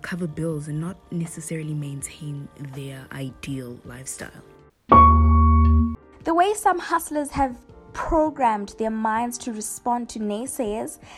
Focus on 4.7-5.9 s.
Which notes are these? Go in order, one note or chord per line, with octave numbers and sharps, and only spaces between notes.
D#2 C#6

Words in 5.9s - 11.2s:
The way some hustlers have programmed their minds to respond to naysayers